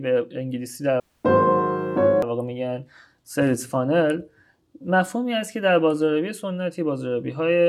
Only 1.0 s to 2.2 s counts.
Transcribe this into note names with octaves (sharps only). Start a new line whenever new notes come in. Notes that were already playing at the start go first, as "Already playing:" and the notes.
G#2 D#3 F#3 C5
G#2 F3 C#5